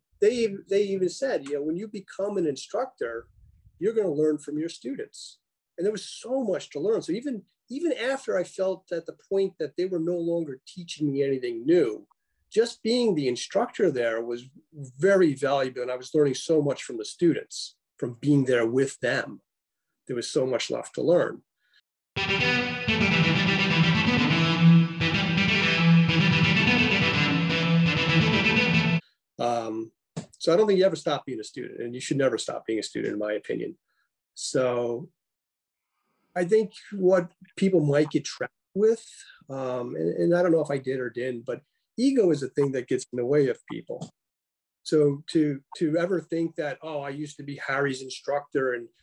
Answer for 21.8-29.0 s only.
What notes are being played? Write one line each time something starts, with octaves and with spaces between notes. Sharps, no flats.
G3
G3
B3
A3
G3
E3
E3
G3
G3
G3
E3
G3
A3
B3
D3
E3
E3
G3
G3
A3
G3
E3
E3
G3
E3
G3
A3
B3
A3
G3
E3
D3
E3
D3
E3
E3
A3
G3
A3
B3
A3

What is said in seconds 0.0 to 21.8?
they they even said, you know, when you become an instructor, you're going to learn from your students. And there was so much to learn. So even even after I felt at the point that they were no longer teaching me anything new, just being the instructor there was very valuable. And I was learning so much from the students, from being there with them. There was so much left to learn.